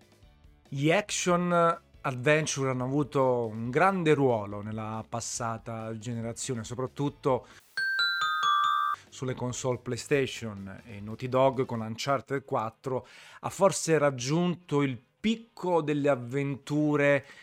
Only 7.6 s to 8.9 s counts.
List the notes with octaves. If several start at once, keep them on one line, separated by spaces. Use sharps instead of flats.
G6
F6
D#6
D6
D#6